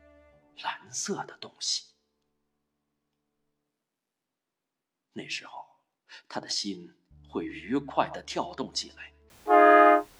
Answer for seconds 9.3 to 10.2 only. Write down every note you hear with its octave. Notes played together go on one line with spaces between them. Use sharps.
D#4 F4 G#4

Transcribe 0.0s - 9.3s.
蓝色的东西。那时候，他的心会愉快地跳动起来。